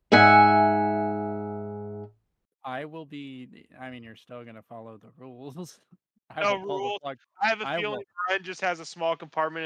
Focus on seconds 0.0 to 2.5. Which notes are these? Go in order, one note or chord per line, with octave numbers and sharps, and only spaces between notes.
G#2 E5 F#5 G#5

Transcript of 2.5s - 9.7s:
I will be. I mean, you're still going to follow the rules. I No will pull the rules. I have a I will- feeling Brian just has a small compartment